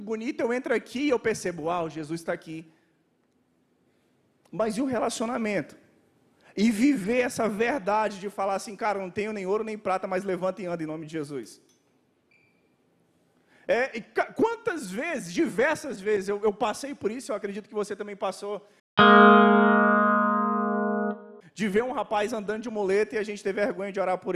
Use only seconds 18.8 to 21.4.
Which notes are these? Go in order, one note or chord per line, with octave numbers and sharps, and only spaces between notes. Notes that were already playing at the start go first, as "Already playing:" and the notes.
G#3 A#3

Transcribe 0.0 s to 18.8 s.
bonito, eu entro aqui e eu percebo, uau, Jesus está aqui. Mas e o relacionamento? E viver essa verdade de falar assim, cara, não tenho nem ouro nem prata, mas levanta e anda em nome de Jesus. É, quantas vezes, diversas vezes, eu, eu, passei por isso, eu acredito que você também passou,